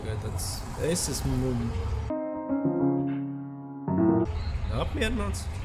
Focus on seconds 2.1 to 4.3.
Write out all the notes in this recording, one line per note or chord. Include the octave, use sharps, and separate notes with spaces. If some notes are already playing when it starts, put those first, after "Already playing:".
Already playing: C4 D#4
D#4
C#4
F3
C#3
F#2
A2
A#2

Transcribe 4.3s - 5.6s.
apmierināts.